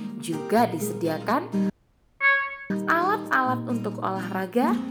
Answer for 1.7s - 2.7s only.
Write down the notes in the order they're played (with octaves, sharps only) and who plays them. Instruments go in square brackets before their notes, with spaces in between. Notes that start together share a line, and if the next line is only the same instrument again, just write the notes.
[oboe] C#5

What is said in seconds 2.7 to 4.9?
alat-alat untuk olahraga